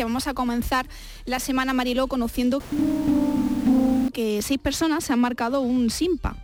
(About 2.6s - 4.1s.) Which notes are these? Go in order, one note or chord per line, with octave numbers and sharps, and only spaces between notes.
D4
G#3 C#4 D#4
G#3 C4 D4
G#3 B3
G#3 A#3 C4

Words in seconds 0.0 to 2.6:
vamos a comenzar la semana, Marielo, conociendo